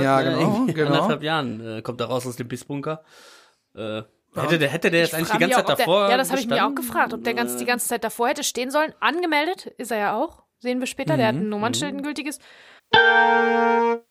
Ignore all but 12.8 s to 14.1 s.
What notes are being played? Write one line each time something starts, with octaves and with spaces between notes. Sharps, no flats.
A#3 A4 A#4 G5 G6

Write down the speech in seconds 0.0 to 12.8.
Ja, genau, Irgendwie genau. Anderthalb Jahren äh, kommt er raus aus dem Bissbunker. Äh, hätte, der, hätte der jetzt Ich eigentlich die ganze mich Zeit auch, davor Der, ja, das habe ich mir auch gefragt, ob der ganz, die ganze Zeit davor hätte stehen sollen. Angemeldet ist er ja auch. Sehen wir später. Der hat ein Nummernschild, ein gültiges.